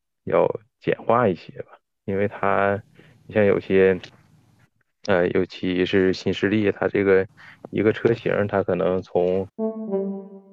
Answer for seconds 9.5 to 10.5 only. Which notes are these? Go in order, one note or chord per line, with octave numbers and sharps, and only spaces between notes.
A3
G3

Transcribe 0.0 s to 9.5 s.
要简化一些吧，因为它，你像有些，呃，尤其是新势力，它这个一个车型，它可能从